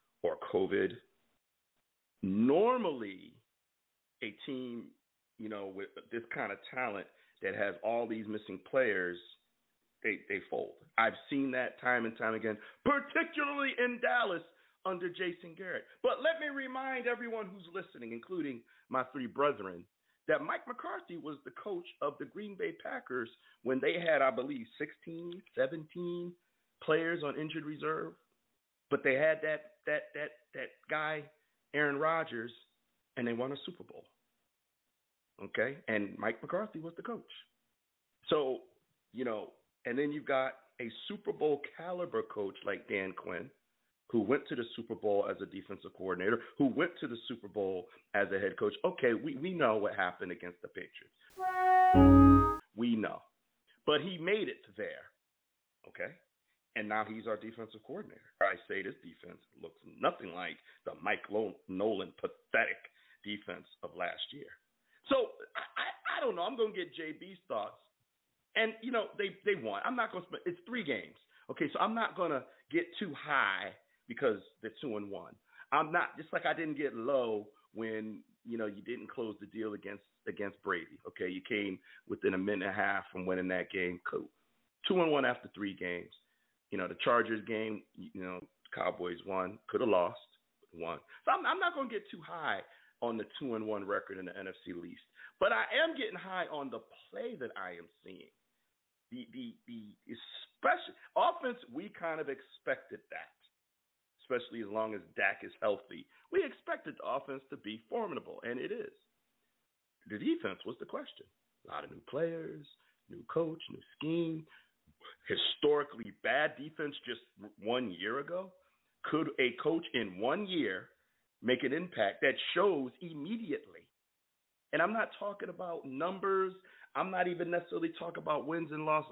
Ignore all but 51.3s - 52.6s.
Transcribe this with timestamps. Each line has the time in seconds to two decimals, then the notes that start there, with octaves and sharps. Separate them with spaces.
51.40 F#4
51.94 G#1 F#2 F#3 C#4 D#4 G#4